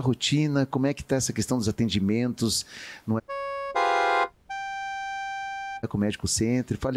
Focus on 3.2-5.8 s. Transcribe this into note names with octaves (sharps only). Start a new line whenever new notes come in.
C#5
F4 G4 G#4 B4 C5 F5
G5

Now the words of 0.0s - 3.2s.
rotina, como é que está essa questão dos atendimentos no